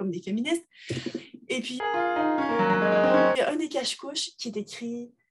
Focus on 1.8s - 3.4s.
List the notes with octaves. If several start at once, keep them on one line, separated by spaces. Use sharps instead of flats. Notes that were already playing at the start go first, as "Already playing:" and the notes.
Already playing: G#4 A#4
F4
D#4
C#4
A#3
F#3
F#3
G#3
G#3
C4
C#4